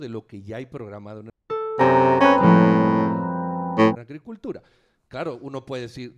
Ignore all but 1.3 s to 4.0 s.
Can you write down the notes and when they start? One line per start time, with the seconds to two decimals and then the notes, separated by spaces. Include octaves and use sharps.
1.50 A4
1.79 F#2 C3 A#5
2.20 C4 C#4 B4
2.40 A2 F3 G3 G#3
3.78 A2